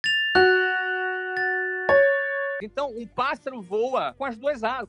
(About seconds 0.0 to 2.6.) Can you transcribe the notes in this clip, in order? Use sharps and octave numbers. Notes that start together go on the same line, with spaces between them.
A6 F7
F#4 F#6
A6
C#5 A6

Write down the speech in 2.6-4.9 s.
Então, um pássaro voa com as duas asas.